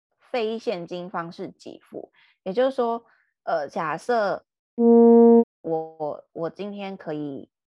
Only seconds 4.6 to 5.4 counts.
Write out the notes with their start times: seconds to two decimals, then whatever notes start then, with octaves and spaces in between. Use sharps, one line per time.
4.80 A#3